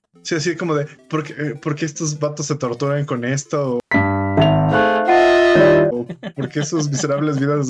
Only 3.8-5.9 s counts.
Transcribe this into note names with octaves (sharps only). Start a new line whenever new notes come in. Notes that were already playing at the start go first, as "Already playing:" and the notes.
G2 B6
G#1 D#4 E5 F7
A3 G#4 C5 F5 F#6
F4 D#5 E5 F#5 A5
D#3 G3 E4 C#5 D5